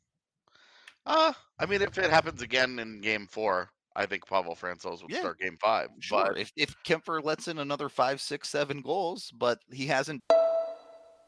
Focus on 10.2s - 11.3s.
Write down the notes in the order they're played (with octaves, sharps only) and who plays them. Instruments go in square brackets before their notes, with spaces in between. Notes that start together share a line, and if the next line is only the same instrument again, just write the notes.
[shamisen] E5